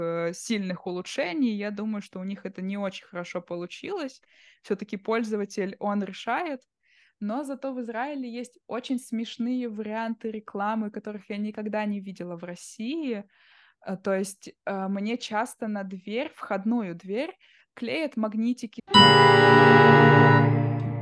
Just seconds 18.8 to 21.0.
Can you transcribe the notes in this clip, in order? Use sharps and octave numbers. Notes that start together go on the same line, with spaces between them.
A#2 D3 G4 G#4 B4 A#5 B5 E6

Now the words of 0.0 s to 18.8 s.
э, сильных улучшений, я думаю, что у них это не очень хорошо получилось. Все-таки пользователь, он решает, но зато в Израиле есть очень смешные варианты рекламы, которых я никогда не видела в России. Э, то есть э, мне часто на дверь, входную дверь, клеят магнитики